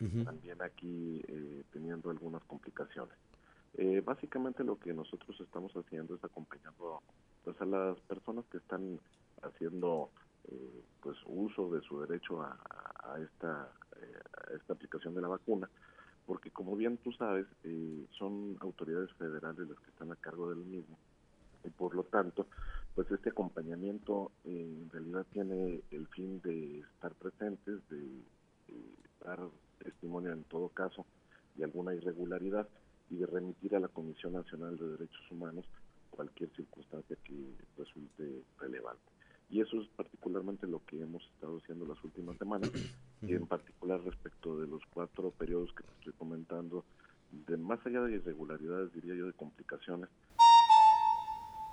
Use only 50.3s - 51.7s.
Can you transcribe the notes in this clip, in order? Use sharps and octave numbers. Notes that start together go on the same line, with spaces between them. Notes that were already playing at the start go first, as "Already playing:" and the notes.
A#5
A5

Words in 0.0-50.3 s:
también aquí eh, teniendo algunas complicaciones. Eh, básicamente lo que nosotros estamos haciendo es acompañando pues a las personas que están haciendo eh, pues uso de su derecho a, esta a esta aplicación de la vacuna porque como bien tú sabes son autoridades federales las que están a cargo del mismo y por lo tanto pues este acompañamiento en realidad tiene el fin de estar presentes de dar testimonio en todo caso de alguna irregularidad y de remitir a la Comisión Nacional de Derechos Humanos cualquier circunstancia que resulte relevante. Y eso es particularmente lo que hemos estado haciendo las últimas semanas, y en particular respecto de los cuatro periodos que te estoy comentando, de más allá de irregularidades, diría yo, de complicaciones